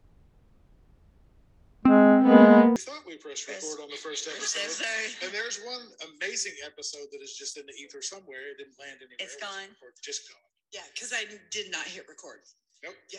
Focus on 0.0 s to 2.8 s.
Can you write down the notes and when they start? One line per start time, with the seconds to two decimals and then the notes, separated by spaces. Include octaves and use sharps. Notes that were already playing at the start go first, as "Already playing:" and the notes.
1.85 G#3 C4
2.23 G#3 A#3 B3